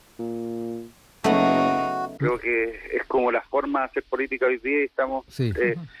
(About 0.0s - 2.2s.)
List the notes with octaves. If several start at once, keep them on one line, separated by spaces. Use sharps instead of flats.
A#2
F#1 C#3 F#3 A3 B3 D#4 F#4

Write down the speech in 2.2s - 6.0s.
Creo que es como la forma de hacer política hoy día y estamos eh,